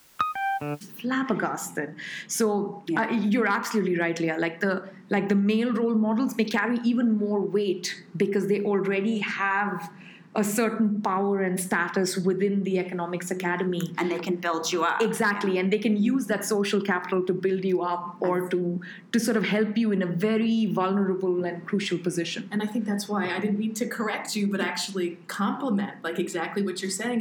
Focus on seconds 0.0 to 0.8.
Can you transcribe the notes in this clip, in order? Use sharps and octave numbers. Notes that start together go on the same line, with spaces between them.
D#6
G5
D3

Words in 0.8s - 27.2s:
flabbergasted. So yeah. uh, you're absolutely right, Liya. Like the like the male role models may carry even more weight because they already have a certain power and status within the economics academy. And they can build you up. Exactly and they can use that social capital to build you up or to to sort of help you in a very vulnerable and crucial position. And i think that's why i didn't mean to correct you but actually compliment like exactly what you're saying